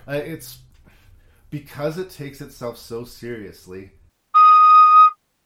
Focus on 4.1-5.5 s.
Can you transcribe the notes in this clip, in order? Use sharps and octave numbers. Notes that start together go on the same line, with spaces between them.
D#6